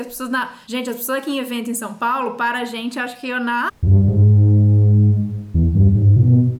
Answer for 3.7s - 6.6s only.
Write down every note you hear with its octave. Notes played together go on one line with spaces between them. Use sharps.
E2
G2
G#2
E2
G2
G#2
B2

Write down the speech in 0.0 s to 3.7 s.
as pessoas na. Gente, as pessoas aqui em evento em São Paulo, para a gente, acho que Ianá,